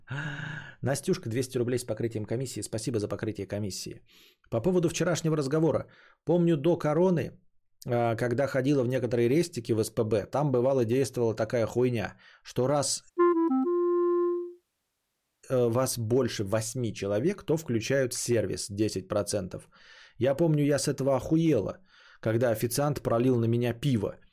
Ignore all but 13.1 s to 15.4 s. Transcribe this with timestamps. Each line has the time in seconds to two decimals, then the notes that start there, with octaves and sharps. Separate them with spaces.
13.19 F4
13.34 E4
13.50 C4
13.65 F4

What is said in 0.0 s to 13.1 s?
Настюшка, 200 рублей с покрытием комиссии. Спасибо за покрытие комиссии. По поводу вчерашнего разговора. Помню, до короны а, когда ходила в некоторые рестики в СПБ, там бывало действовала такая хуйня, что раз